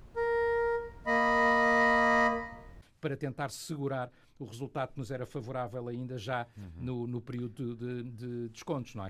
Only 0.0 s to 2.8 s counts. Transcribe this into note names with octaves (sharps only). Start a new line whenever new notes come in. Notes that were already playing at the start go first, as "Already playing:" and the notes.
A#4
A#3 D#5 B5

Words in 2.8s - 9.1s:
para tentar segurar o resultado que nos era favorável ainda já uhum. no, no, período de, de, de, descontos, não é?